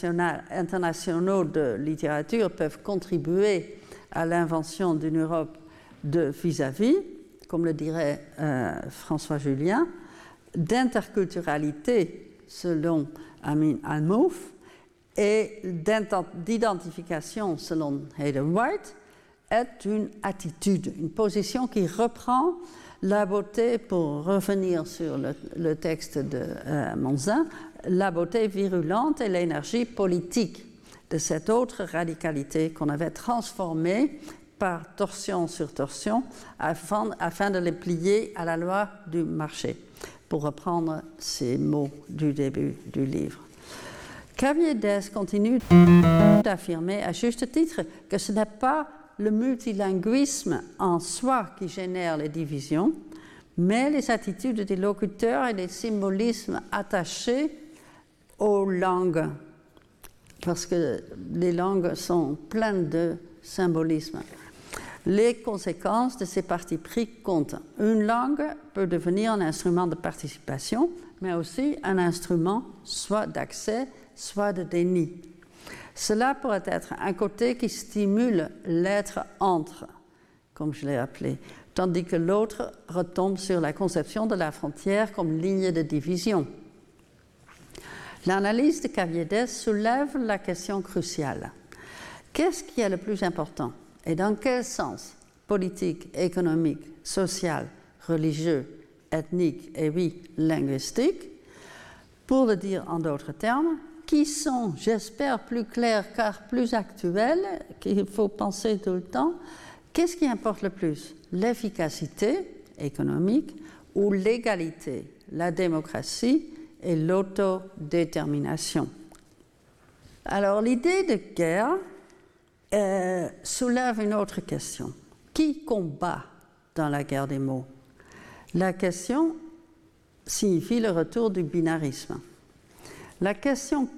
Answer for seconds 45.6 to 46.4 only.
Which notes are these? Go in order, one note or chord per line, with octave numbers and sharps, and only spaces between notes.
F3
F3
E3
G#3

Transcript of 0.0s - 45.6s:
internationaux de littérature peuvent contribuer à l'invention d'une Europe de vis-à-vis, comme le dirait euh, François Julien, d'interculturalité selon Amin Almouf et d'identification selon Hayden White, est une attitude, une position qui reprend la beauté, pour revenir sur le, texte de euh, Monzin, la beauté virulente et l'énergie politique de cette autre radicalité qu'on avait transformée par torsion sur torsion afin, de les plier à la loi du marché, pour reprendre ces mots du début du livre. Caviedes continue